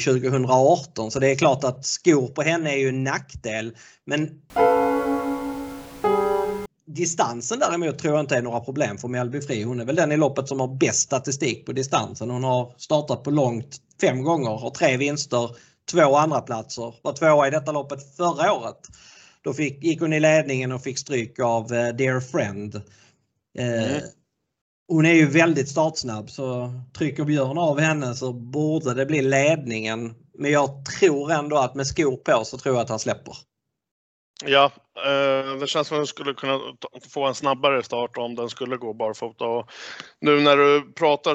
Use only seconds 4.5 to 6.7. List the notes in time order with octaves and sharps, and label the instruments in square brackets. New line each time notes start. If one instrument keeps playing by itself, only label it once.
[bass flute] C#4 [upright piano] A4 B4 F5
[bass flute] G3 [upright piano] G#4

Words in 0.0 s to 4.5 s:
2018 så det är klart att skor på henne är ju en nackdel. Men